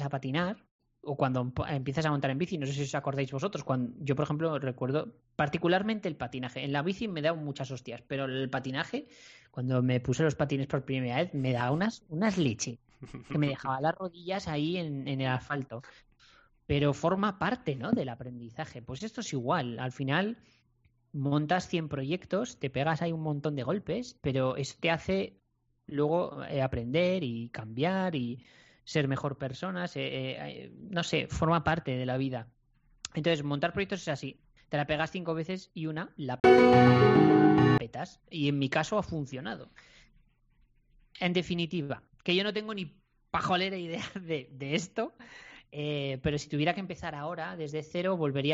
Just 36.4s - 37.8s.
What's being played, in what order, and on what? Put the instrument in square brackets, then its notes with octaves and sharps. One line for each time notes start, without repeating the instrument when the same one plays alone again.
[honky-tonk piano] B3 F#4 F#5
B3
B2
B2
G#3
D#3
G#3
D#3
B2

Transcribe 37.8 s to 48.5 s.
petas. Y en mi caso ha funcionado. En definitiva, que yo no tengo ni pajolera idea de, esto, pero si tuviera que empezar ahora, desde cero, volvería